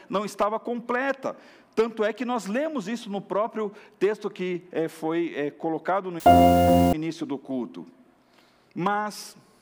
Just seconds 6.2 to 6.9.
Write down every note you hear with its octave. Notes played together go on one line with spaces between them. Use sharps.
F2 F5
F2